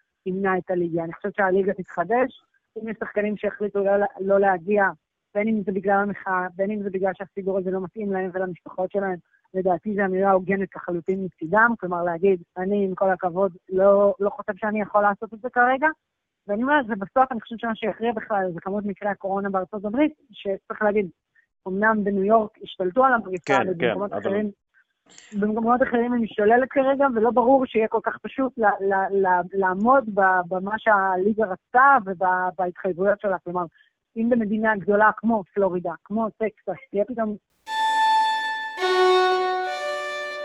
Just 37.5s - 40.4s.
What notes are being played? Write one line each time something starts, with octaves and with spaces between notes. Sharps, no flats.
A5
F#4
D5